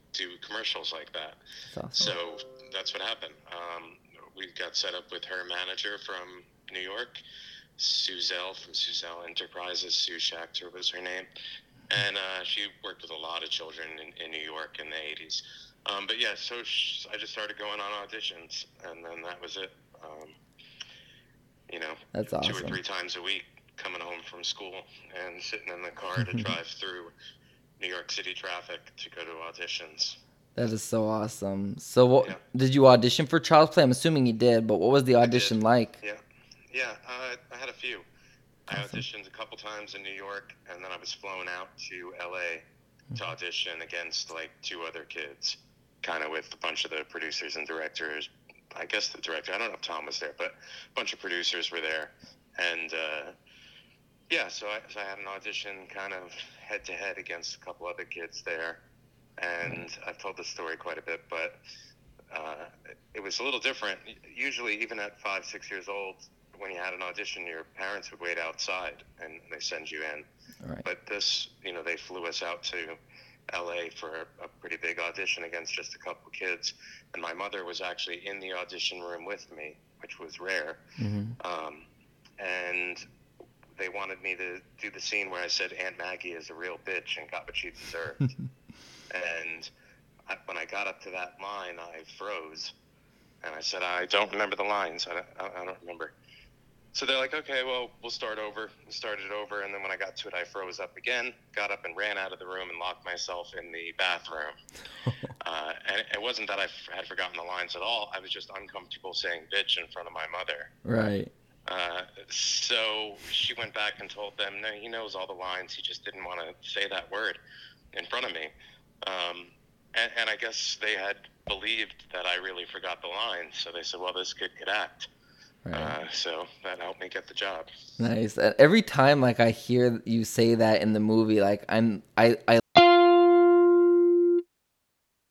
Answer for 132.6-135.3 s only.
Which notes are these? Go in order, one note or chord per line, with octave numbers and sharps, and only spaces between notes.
F4 F5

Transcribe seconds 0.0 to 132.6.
do commercials like that. Awesome. So that's what happened. Um, we got set up with her manager from New York, Suzelle from Suzelle Enterprises. Sue Schachter was her name. And uh, she worked with a lot of children in, in New York in the 80s. Um, but yeah, so sh- I just started going on auditions, and then that was it. Um, you know, That's two or three times a week coming home from school and sitting in the car to drive through New York City traffic to go to auditions. That is so awesome. So, what Yeah. did you audition for Child's Play? I'm assuming you did, but what was the audition like? Yeah, yeah. Uh, I had a few. I auditioned a couple times in New York, and then I was flown out to LA to audition against like two other kids, kind of with a bunch of the producers and directors. I guess the director. I don't know if Tom was there, but a bunch of producers were there, and uh, yeah. So I, so I had an audition, kind of head to head against a couple other kids there, and I've told this story quite a bit, but uh, it was a little different. Usually, even at five, six years old, when you had an audition, your parents would wait outside and they send you in. Right. But this, you know, they flew us out to LA for a, pretty big audition against just a couple kids. And my mother was actually in the audition room with me, which was rare. Mhm. Um, and they wanted me to do the scene where I said Aunt Maggie is a real bitch and got what she deserved. and I, when I got up to that line, I froze, and I said, "I don't remember the lines. I, I, I don't remember." So they're like, "Okay, well, we'll start over." We started over, and then when I got to it, I froze up again, got up and ran out of the room and locked myself in the bathroom. uh, and it wasn't that I f- had forgotten the lines at all. I was just uncomfortable saying "bitch" in front of my mother. Right. Uh, so she went back and told them, no, he knows all the lines. He just didn't want to say that word in front of me. Um, and, and I guess they had believed that I really forgot the lines. So they said, well, this kid could act. Right. Uh, so that helped me get the job. Nice. Every time like I hear you say that in the movie, like I'm I I